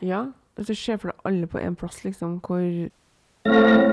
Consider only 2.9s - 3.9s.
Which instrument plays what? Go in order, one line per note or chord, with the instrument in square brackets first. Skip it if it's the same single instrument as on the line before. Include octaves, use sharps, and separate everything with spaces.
[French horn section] A2 C4 C#5 [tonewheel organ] A3 F5 A#6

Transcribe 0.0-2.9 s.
Ja. det du ser for deg alle på én plass, liksom, hvor